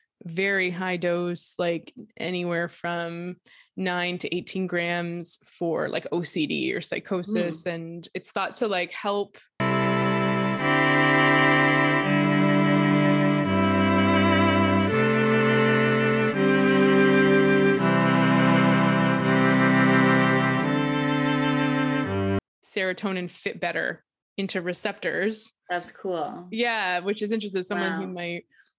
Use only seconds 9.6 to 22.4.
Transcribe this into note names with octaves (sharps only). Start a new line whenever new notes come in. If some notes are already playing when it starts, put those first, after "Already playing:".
Already playing: C3 G3 E4 A4
D3 C4 E4 G4
D3 G3 E4
G2 G3 C4 E4
C3 A3 D4 A4
D3 G3 C4 G4
C3 E3 G3 C4
C3 E3 G3 C4 G4
D3 C4 A4
G2 G3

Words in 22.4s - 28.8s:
serotonin fit better into receptors. That's cool. Yeah, which is interesting. Someone who might